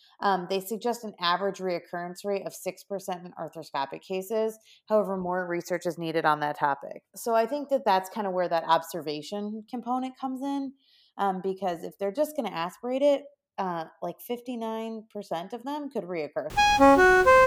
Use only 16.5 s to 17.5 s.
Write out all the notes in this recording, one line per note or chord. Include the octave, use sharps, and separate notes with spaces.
G#5
C#4
F#4
C5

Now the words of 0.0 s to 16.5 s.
Um, they suggest an average reoccurrence rate of 6% in arthroscopic cases. However, more research is needed on that topic. So, I think that that's kind of where that observation component comes in, um, because if they're just going to aspirate it, uh, like 59% of them could reoccur.